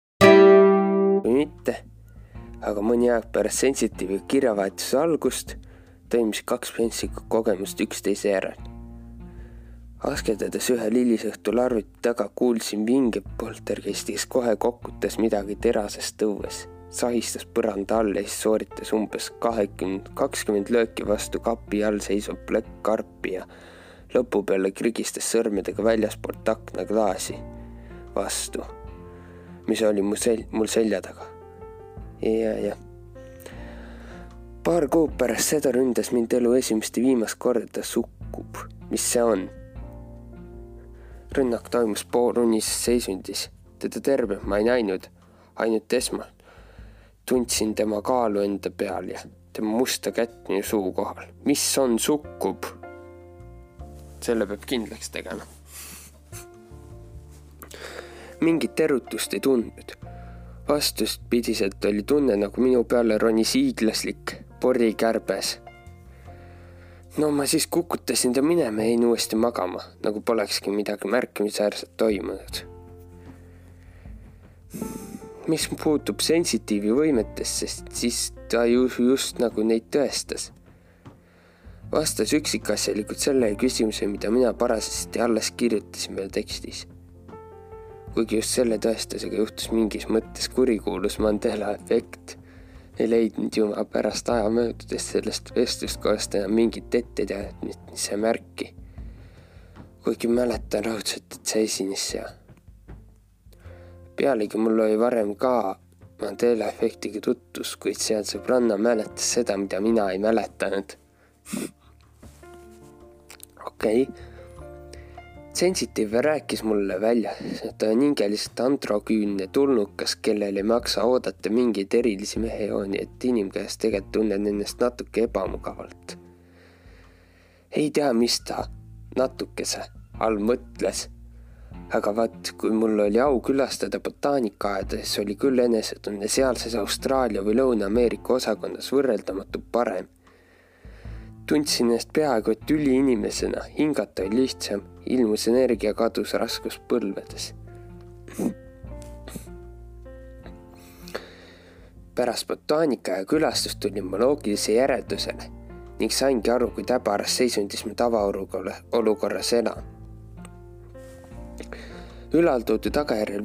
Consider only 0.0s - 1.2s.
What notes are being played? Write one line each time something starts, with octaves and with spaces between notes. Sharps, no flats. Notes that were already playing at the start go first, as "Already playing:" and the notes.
G3 E4 G4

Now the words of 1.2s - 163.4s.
või mitte, aga mõni aeg pärast Sensitiivi kirjavahetuse algust toimus kaks pentslikku kogemust üksteise järel. askeldades ühel hilisõhtul arvuti taga kuulsin vinge poltergeisti, kes kohe kokutas midagi terasest õues, sahistas põranda all ja siis sooritas umbes kahekümne, kakskümmend lööki vastu kapi all seisvat plekk-karpi ja lõpu peale krigistas sõrmedega väljaspoolt aknaklaasi vastu mis oli mu sel-, mul selja taga. ja, jah. Paar kuud pärast seda ründas mind elu esimest ja viimast korda sukkub. mis see on? rünnak toimus poolunises seisundis. teda terve ma ei näinud, ainult esmalt. tundsin tema kaalu enda peal ja tema musta kätt minu suu kohal. mis on sukkub? selle peab kindlaks tegema mingit erutust ei tundnud. vastuspidiselt oli tunne, nagu minu peale ronis hiiglaslik porikärbes. no ma siis kukutasin ta minema ja jäin uuesti magama, nagu polekski midagi märkimisväärset toimunud. mis puutub sensitiivi võimetesse, siis ta ju just nagu neid tõestas vastas üksikasjalikult sellele küsimusele, mida mina parasjagu alles kirjutasin veel tekstis kuigi just selle tõestusega juhtus mingis mõttes kurikuulus Mandela efekt, ei leidnud ju ma pärast aja möödudes sellest vestluskohast enam mingit etteteadmisse märki. kuigi mäletan raudselt, et see esines seal. pealegi mul oli varem ka Mandela efektiga tutvus, kuid seal sõbranna mäletas seda, mida mina ei mäletanud. okei okay Sensitive rääkis mulle välja, et ta on hingeliselt androküünne tulnukas, kellel ei maksa oodata mingeid erilisi mehejooni, et inimkäes tegelikult tunnen ennast natuke ebamugavalt. ei tea, mis ta natukese all mõtles. aga vaat, kui mul oli au külastada botaanikaaeda, siis oli küll enesetunne sealses Austraalia või Lõuna-Ameerika osakonnas võrreldamatult parem tundsin ennast peaaegu et üliinimesena, hingata oli lihtsam, ilmus energia kadus raskus põlvedes. pärast botaanika ja külastust tulin ma loogilise järeldusele ning saingi aru, kui täbaras seisundis ma tavaolukorras elan. ülaltoodu tagajärjel